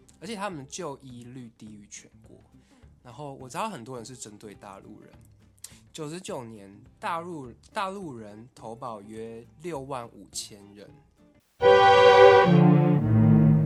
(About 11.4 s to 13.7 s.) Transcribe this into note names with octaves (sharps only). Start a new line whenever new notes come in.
G4 B4 C#5 G5
D3 F3
A1 A2 D#3